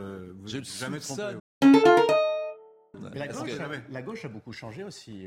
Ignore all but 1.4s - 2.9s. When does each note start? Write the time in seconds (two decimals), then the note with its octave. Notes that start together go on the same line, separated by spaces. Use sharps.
1.62 C#4
1.74 A4
1.85 F4
1.97 A#4
2.09 D#5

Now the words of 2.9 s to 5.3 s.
La gauche, la gauche, a beaucoup changé aussi.